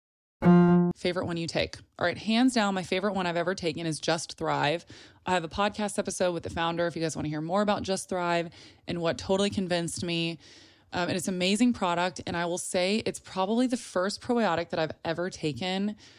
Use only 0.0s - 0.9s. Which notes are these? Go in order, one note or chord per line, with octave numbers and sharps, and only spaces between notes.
F3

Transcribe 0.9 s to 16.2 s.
Favorite one you take? All right, hands down, my favorite one I've ever taken is Just Thrive. I have a podcast episode with the founder if you guys want to hear more about Just Thrive and what totally convinced me. Um, and it's an amazing product. And I will say it's probably the first probiotic that I've ever taken